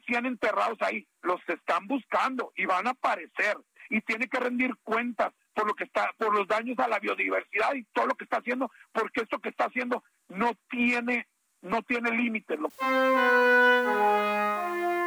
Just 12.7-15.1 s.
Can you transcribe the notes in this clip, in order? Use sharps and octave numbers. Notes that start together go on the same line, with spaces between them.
C4 C5
B3 B4
G#3 G#4
F4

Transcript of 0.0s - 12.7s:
100 enterrados ahí. Los están buscando y van a aparecer. Y tiene que rendir cuentas por lo que está, por los daños a la biodiversidad y todo lo que está haciendo, porque esto que está haciendo no tiene, no tiene límites lo